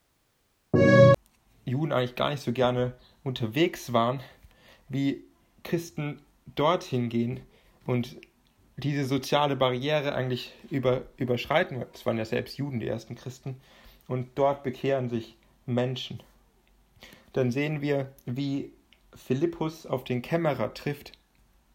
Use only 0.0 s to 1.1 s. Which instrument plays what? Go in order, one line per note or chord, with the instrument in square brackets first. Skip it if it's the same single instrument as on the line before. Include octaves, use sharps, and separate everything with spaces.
[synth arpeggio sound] G2 B2 D#3 [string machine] C#5